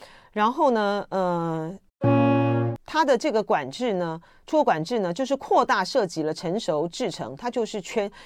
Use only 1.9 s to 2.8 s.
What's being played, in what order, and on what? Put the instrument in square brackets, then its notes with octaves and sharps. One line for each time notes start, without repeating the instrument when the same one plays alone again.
[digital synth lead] A#2 [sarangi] C#4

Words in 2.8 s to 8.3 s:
它的这个管制呢，出口管制呢，就是扩大涉及了成熟制成，它就是全